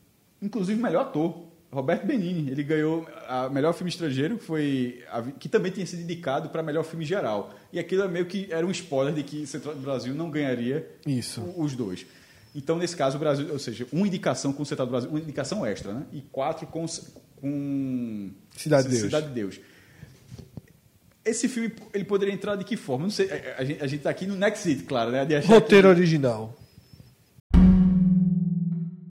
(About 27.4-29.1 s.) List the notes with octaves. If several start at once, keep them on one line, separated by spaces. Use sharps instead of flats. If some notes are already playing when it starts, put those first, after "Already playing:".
E3 F#3